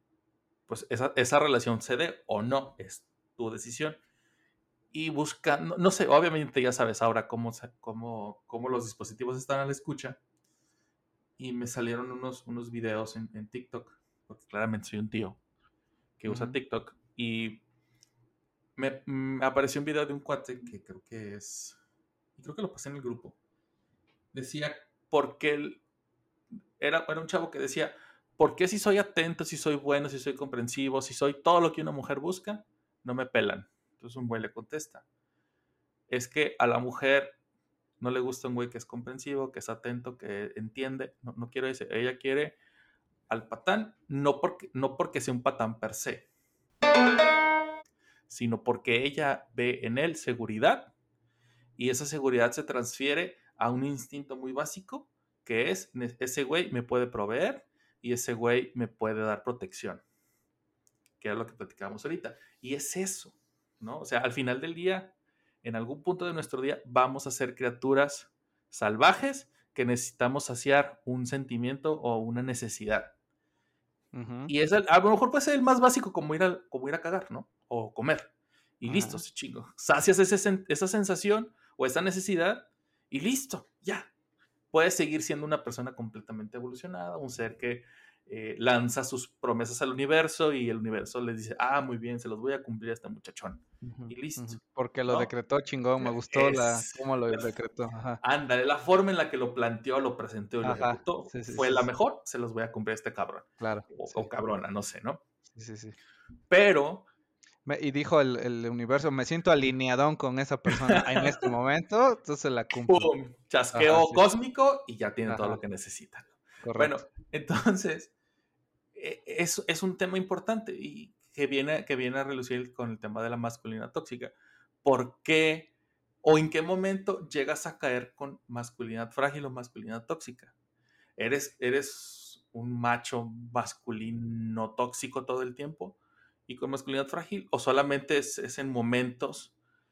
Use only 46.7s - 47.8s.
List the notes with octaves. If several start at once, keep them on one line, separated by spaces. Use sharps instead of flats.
D4
B3
A#3
D#4